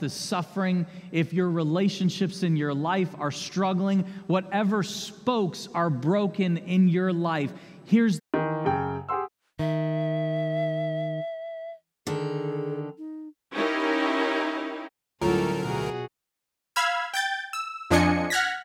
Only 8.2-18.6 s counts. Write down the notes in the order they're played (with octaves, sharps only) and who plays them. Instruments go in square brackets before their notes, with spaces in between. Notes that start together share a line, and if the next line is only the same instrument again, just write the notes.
[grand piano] D#3 E3
F#2 C#3 G5
G4 G#4 F#5 C6 E6
[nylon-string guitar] D#3 [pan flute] E5
[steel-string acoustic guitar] D3 D#3 A4 [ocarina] G#4
[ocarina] D#4
[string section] C#4 D#4 E4 G4 A#4
[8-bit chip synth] D2 A#4 [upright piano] A2 F#3 [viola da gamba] G3 C#4 A4 [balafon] F4
[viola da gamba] B2 F#4 G#4
[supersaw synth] F5 B5 E6 F6 G#6
G5 G6 A6
E6
F2 F3 D4 D#5 G#5 C#7
F#5 F6 F#6 G#6 A#6 B6